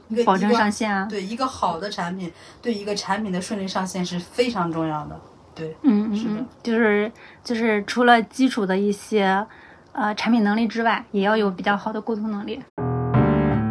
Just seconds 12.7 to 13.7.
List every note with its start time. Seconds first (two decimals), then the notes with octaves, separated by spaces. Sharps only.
12.78 E1
13.14 D2 D3 G3 A#3
13.51 A2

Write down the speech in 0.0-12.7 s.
保证上线啊。对一个好的产品，对一个产品的顺利上线是非常重要的。对，嗯嗯是的嗯，就是就是除了基础的一些呃产品能力之外，也要有比较好的沟通能力。